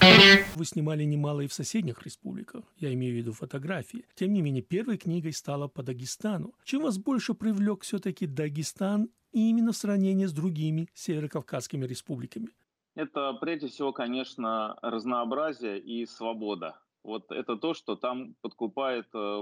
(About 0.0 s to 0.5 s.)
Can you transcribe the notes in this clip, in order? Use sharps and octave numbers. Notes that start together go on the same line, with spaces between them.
F#3
A3
G3